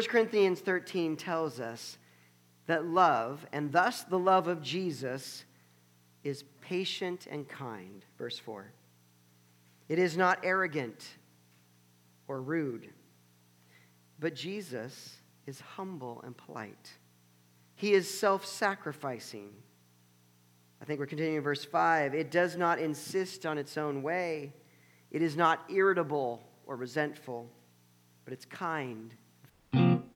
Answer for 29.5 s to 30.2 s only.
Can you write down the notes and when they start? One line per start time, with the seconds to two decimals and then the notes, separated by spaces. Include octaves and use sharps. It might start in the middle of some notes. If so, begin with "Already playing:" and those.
29.73 C3
29.76 A#3
29.79 F3